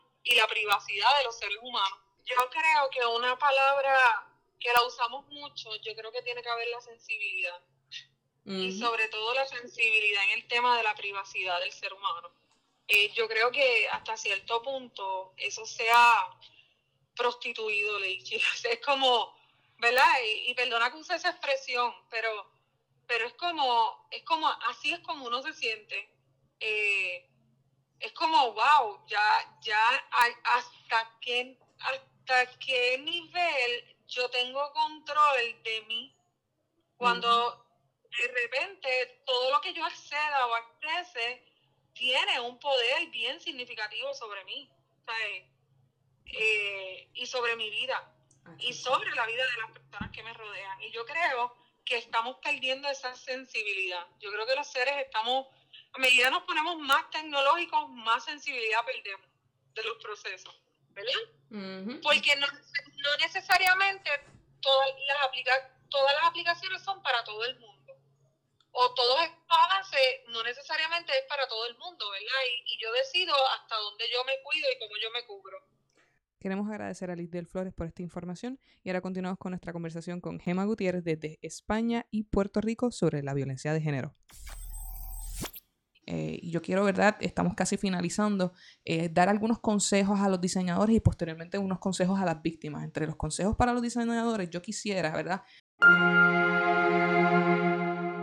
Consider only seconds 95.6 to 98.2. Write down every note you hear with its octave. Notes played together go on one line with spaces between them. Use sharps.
F3 F4 G#4 F6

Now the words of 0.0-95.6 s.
y la privacidad de los seres humanos. Yo creo que una palabra que la usamos mucho, yo creo que tiene que haber la sensibilidad. Y sobre todo la sensibilidad en el tema de la privacidad del ser humano. Eh, yo creo que hasta cierto punto eso se ha prostituido, Leichi. Es como, ¿verdad? Y, perdona que use esa expresión, pero, pero es como, es como, así es como uno se siente. Eh, es como, wow, ya, ya, hasta qué, hasta qué nivel yo tengo control de mí cuando de repente todo lo que yo acceda o accese tiene un poder bien significativo sobre mí eh, y sobre mi vida y sobre la vida de las personas que me rodean. Y yo creo que estamos perdiendo esa sensibilidad. Yo creo que los seres estamos, a medida que nos ponemos más tecnológicos, más sensibilidad perdemos de los procesos. ¿verdad? Porque no, no, necesariamente todas las, todas las aplicaciones son para todo el mundo. O todo avances no necesariamente es para todo el mundo, ¿verdad? Y, y, yo decido hasta dónde yo me cuido y cómo yo me cubro. Queremos agradecer a Liz del Flores por esta información y ahora continuamos con nuestra conversación con Gema Gutiérrez desde España y Puerto Rico sobre la violencia de género. Eh, yo quiero, ¿verdad? Estamos casi finalizando, eh, dar algunos consejos a los diseñadores y posteriormente unos consejos a las víctimas. Entre los consejos para los diseñadores, yo quisiera, ¿verdad?